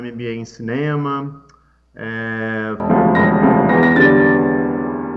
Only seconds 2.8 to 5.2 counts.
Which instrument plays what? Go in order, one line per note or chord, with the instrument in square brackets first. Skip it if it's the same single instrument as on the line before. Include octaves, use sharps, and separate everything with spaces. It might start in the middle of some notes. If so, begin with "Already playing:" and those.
Already playing: [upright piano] E1
D2 C3 F3
E1 A#6
D2 C3 F3
E2 A#6
A#6
D3 G3 A6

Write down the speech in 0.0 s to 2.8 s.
MBA em cinema, é,